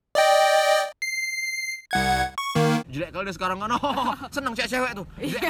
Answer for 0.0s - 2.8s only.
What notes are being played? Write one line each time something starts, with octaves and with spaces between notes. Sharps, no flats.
D5 D#5 G5
C7
C2 F#5 G#6
C#6
D#3 A#3